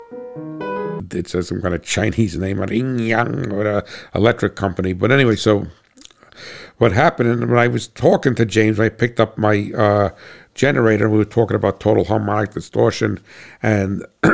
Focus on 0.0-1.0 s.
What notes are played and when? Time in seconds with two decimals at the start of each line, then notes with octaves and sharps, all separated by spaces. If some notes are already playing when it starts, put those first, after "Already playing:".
Already playing: A#4
0.11 B3
0.36 D#3
0.60 G3 B4
0.76 G#4
0.85 E3